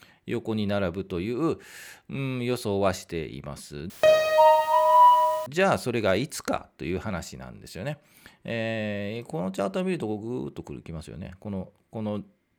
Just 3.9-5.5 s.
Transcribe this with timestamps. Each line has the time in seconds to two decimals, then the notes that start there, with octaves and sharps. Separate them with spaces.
4.03 D#5
4.38 A#5
4.72 B5
4.88 B5